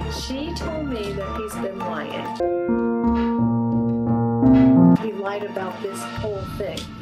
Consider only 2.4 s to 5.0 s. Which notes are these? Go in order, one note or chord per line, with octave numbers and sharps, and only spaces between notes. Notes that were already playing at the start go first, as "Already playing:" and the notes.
Already playing: F4 C5
A#3
A#3
A#2
A#2
A#2
C3
F3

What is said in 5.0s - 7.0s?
He lied about this whole thing.